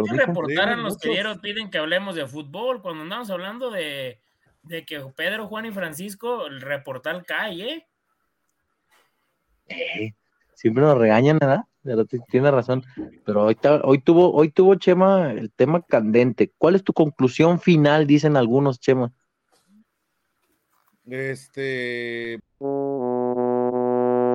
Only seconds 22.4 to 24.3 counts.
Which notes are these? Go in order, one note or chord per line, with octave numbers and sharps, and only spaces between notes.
C#3
B2
B2
B2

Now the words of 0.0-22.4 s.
que reportaran los que piden que hablemos de fútbol, cuando andamos hablando de, de que Pedro, Juan y Francisco, el reportal cae, ¿eh? Eh, siempre nos regañan, ¿verdad? Tiene razón. Pero hoy, hoy, tuvo, hoy tuvo Chema el tema candente. ¿Cuál es tu conclusión final? Dicen algunos, Chema. Este.